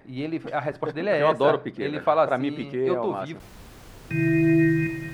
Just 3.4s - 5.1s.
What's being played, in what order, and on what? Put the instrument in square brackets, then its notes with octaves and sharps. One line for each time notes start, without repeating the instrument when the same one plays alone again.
[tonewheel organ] C3 D#3 [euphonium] E4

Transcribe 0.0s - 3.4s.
E ele, a resposta dele é Eu essa. adoro o Piquet, Ele velho. fala Pra assim, mim, Piquet eu é tô máximo.